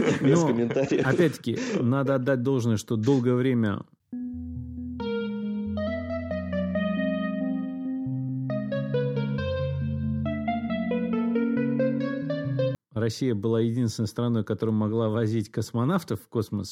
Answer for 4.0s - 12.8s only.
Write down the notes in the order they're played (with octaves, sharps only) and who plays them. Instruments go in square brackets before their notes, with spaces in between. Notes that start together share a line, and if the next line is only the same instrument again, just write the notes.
[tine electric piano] B3
E2
B2
B3
[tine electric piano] G#3 [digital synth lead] A#4
[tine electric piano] G#3
G#3
F2
[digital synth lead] D#5
[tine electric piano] B3 [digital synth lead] E5
[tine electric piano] B3 [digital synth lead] E5
[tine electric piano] F#3 [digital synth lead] D#5
[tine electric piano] F#3 [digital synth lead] D5
[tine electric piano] G#3 [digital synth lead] D#5
[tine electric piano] C4
G#3
C4
C4
C4
C3
C4
[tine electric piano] G#3 [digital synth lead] D#5
[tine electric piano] C#3 [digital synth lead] C#5
[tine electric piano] C#3 [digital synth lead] B4
[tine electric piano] G#3 [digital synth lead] A#4
[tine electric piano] F2 [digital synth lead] C5
[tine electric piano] C#3
A3
A3
[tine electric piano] D4 [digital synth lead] E5
[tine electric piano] A#3 [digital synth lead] F5
[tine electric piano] F#3 [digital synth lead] E5
[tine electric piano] A#3 [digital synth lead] B4
[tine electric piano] A#3 [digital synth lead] A4
[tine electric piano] C#4 [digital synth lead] A#4
[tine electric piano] C#3 [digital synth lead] B4
[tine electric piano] C#4 [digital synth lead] C5
[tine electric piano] B3 [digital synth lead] C#5
[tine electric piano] D#3
[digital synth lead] D5
[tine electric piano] C3
[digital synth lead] C5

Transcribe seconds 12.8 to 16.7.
Россия была единственной страной, которая могла возить космонавтов в космос.